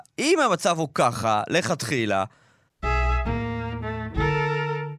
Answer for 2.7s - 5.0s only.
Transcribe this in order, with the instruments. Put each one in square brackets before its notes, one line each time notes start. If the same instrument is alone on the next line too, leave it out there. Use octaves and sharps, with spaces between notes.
[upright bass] B1 [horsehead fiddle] G#4 E5
[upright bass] D#2 A2 [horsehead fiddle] A#3
[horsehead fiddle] A3
[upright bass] D3 E4 [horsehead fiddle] A4 A#4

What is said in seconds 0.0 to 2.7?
אם המצב הוא ככה, לכתחילה,